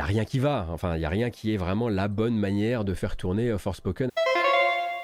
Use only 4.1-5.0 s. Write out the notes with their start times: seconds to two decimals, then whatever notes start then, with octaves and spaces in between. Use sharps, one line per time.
4.17 E5
4.26 C5
4.35 F4
4.44 C#5
4.53 F5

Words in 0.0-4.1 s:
a rien qui va. Enfin, il y a rien qui est vraiment la bonne manière de faire tourner Forspoken